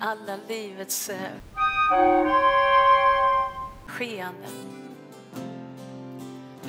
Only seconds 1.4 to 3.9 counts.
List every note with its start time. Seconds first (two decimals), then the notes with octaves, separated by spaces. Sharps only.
1.57 G5 D#6
1.90 D#4 F4 C#5 F#5 G5
2.24 C#5 G5 C6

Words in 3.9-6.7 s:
skeenden. Du